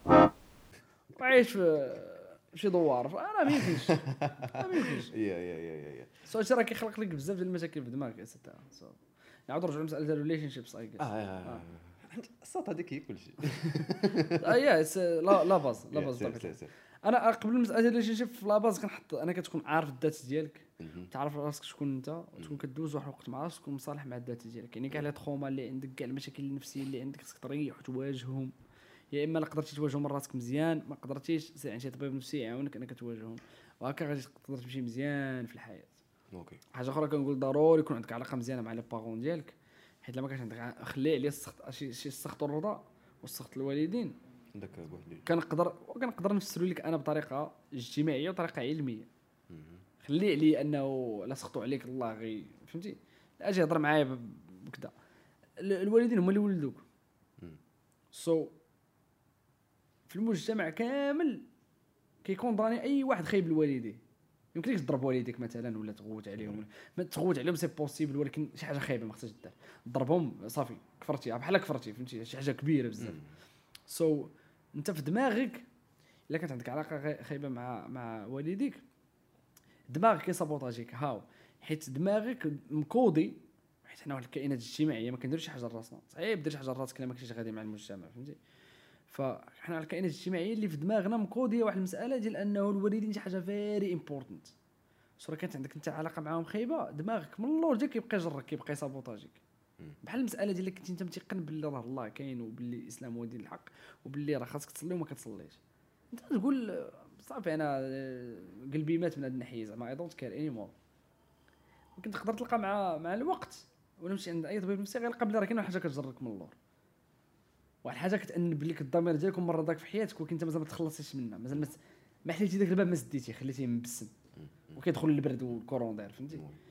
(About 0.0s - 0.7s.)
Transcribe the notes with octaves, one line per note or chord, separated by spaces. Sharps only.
F2 C#3 F3 C4 D#4